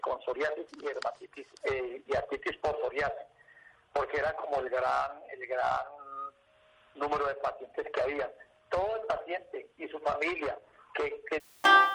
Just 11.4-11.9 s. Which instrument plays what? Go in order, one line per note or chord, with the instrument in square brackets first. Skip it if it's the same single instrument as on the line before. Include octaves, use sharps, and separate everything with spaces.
[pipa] F3 G4